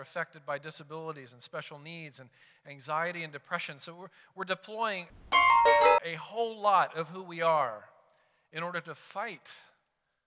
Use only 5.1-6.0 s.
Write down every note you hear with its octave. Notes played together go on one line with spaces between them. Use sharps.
F5 C6 C#6
A#5
A#4 D5 C#6
G#4 B4 A#5 E6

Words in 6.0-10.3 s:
a whole lot of who we are in order to fight